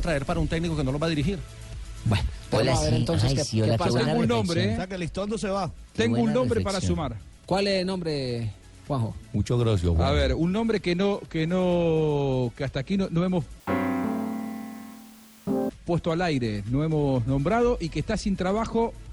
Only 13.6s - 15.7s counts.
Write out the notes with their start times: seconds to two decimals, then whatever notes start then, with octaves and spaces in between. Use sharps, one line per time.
13.67 G2 F#3 C4
14.04 A3
15.47 G3 A3 C4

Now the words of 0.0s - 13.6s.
traer para un técnico que no los va a dirigir. Bueno, Hola, vamos a ver sí. entonces Ay, qué, sí, qué hola, qué pasa. buena Tengo un nombre, ¿eh? Listondo se va. Tengo un nombre para sumar. ¿Cuál es el nombre, Juanjo? Muchas gracias, Juan. A ver, un nombre que no, que no, que hasta aquí no, no hemos